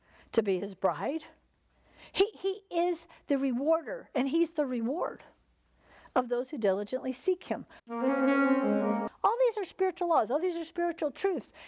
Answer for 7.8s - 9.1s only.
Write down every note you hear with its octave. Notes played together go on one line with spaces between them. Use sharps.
A#3
C4
C#4
C4
C#4
C4
G#3
A#3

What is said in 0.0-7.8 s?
to be his bride. He, he is the rewarder, and he's the reward of those who diligently seek him.